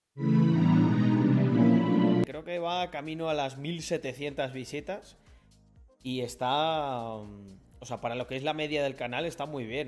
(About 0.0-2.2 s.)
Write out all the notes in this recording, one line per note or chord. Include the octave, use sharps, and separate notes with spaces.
C#3 E3 A3 B5
A2 E3 G3 B3 D4 A#5
B2 G#3 B3 D#4
C3 E3 G3 B3 D4
A#2 F3 A#3 C#4 E4 B5
B2 F#3 A3 D4 F4